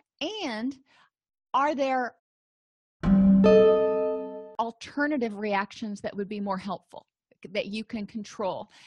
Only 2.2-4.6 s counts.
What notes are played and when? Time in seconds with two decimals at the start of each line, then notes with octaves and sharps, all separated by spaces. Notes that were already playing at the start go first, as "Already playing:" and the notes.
3.03 G3 C4
3.44 C4 A4 D#5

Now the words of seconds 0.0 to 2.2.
And are there